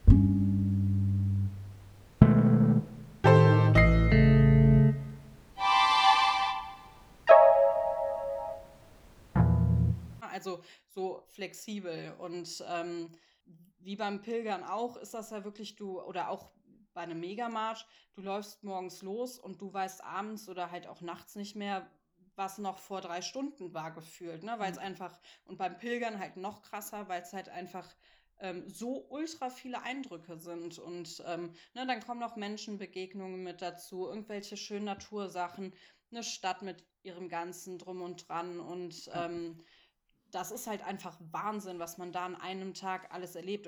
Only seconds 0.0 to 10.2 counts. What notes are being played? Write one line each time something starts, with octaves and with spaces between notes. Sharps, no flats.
G2 C#4
B2 D#3 G#3 A3
A2 D#3 G4 A4 C5
A1 E3 D#5 C7
C#3 A3
G5 A5 B5 C6 D6
C#5 D#5 E5 G#5 A#5
E2 A#2 E3 F3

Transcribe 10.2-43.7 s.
Also so flexibel und ähm, wie beim Pilgern auch, ist das ja wirklich du, oder auch bei einem Megamarsch, du läufst morgens los und du weißt abends oder halt auch nachts nicht mehr, was noch vor drei Stunden war gefühlt, ne? Weil es mhm. einfach, und beim Pilgern halt noch krasser, weil es halt einfach ähm, so ultra viele Eindrücke sind. Und ähm, ne, dann kommen noch Menschenbegegnungen mit dazu, irgendwelche schönen Natursachen, eine Stadt mit ihrem ganzen Drum und Dran und ja. ähm, das ist halt einfach Wahnsinn, was man da an einem Tag alles erlebt.